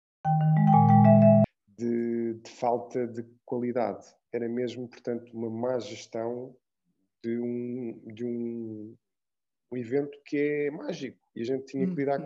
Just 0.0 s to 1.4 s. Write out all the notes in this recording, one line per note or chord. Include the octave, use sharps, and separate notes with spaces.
D#3 G5
D#3
G#3
G5
A#2 G#5
G#3 G5
G#3 E5
E5